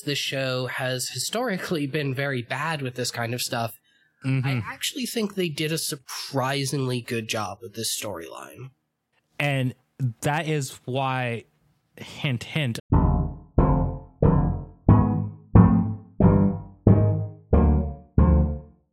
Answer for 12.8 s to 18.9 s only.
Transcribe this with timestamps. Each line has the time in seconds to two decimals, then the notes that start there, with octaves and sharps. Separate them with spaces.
12.92 F1 D#2 C#3
13.57 F1 F2 D3 F3
14.22 F1 F2 D3
14.88 G#2 D#3 G#3 B3
15.55 G#2 F3 A3 C4
16.20 G1 G2 E3 G3
16.86 G#2 D#3 G#3
17.52 D2 D3 F#3 A#3
18.17 D2 D3 F3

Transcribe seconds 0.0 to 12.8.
this show has historically been very bad with this kind of stuff, Mhm. I actually think they did a surprisingly good job with this storyline. and that is why hint hint